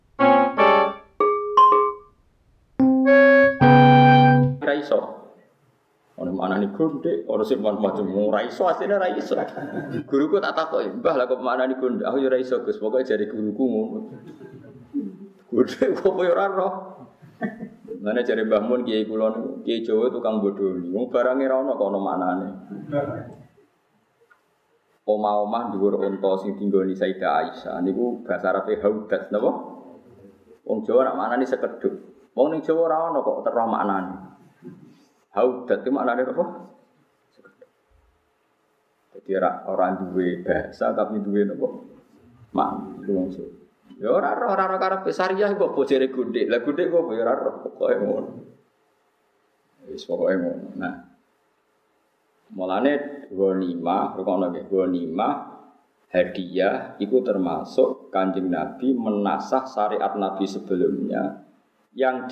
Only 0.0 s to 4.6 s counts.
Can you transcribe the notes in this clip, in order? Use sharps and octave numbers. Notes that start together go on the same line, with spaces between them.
A#2 C4 C#4
G3 G#3 C#4 A4 D5
G#4
C6
G#4
C4
C#5
C#3 B3 B4 G5